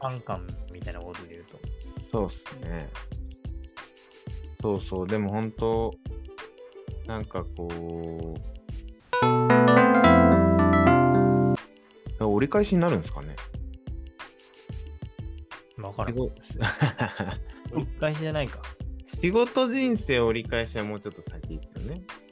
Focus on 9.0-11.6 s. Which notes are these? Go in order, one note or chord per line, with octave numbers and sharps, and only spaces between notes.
B4
B2 A4
A3 B3 B4
D5
B3 C4 C5
F5
F2 E4 E5
G3
D4 D5
E5
C3 F4 F5
G3